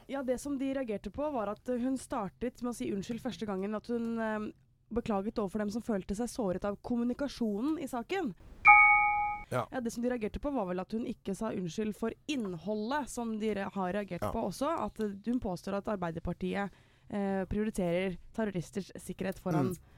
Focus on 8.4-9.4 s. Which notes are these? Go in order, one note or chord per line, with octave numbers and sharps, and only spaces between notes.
G#5 D#6 C#7 D7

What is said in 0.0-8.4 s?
Ja, Det som de reagerte på, var at hun startet med å si unnskyld første gangen. At hun eh, beklaget overfor dem som følte seg såret av kommunikasjonen i saken.